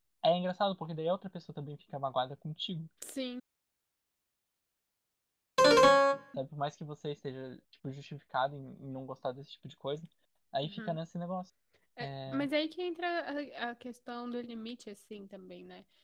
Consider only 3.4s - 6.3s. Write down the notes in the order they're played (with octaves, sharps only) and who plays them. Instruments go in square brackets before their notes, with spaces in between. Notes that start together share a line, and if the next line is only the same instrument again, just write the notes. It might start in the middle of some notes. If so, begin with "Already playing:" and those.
[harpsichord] C5
D4
A#4
C5
C#4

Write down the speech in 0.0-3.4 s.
é engraçado porque daí a outra pessoa também fica magoada contigo, Sim.